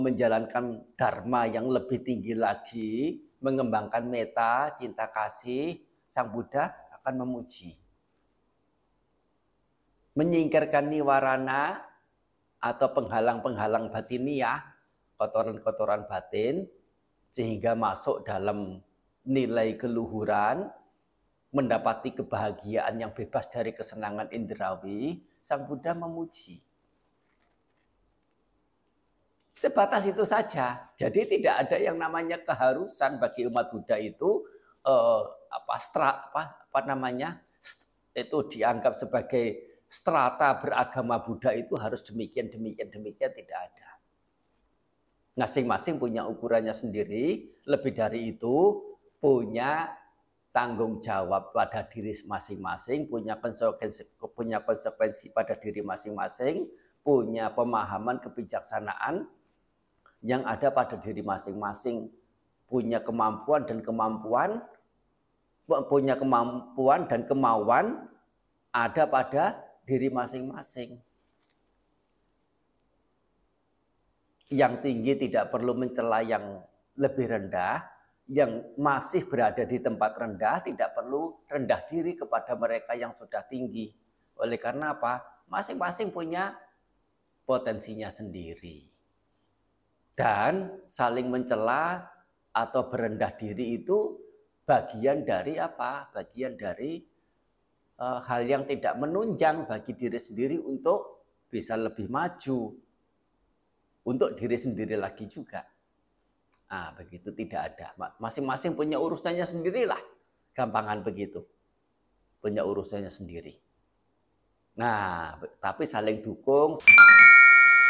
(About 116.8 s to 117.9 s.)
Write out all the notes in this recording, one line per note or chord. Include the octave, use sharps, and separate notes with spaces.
D7
F6
A#6
C#7